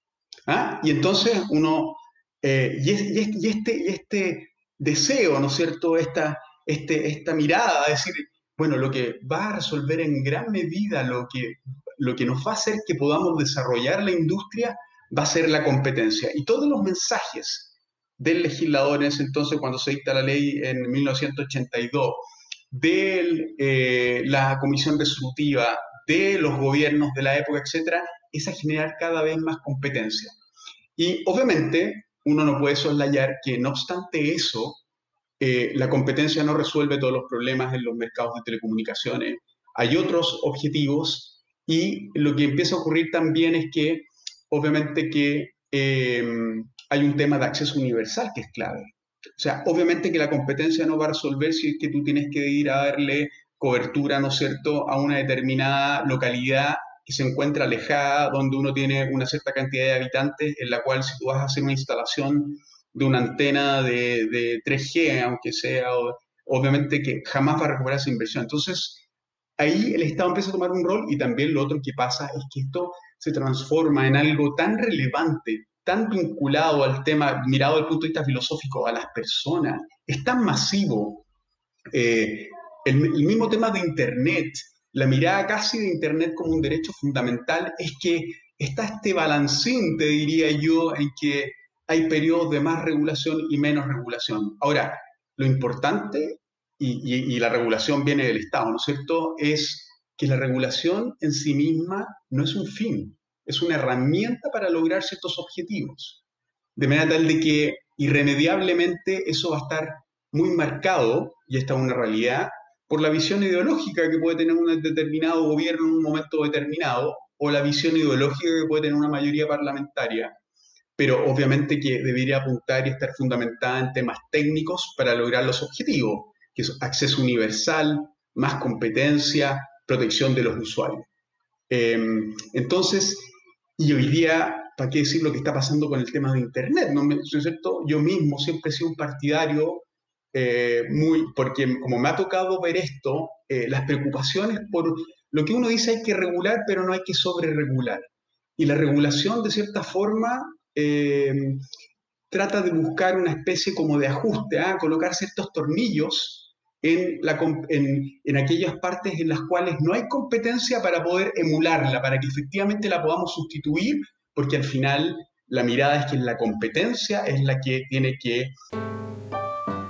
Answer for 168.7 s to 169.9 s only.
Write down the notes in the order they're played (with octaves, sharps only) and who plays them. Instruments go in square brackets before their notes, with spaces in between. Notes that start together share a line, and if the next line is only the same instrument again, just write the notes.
[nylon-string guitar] G#2 C3 G3 [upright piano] A3
[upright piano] D5 G5 [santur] D6
[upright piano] G2 [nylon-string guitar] F3 B3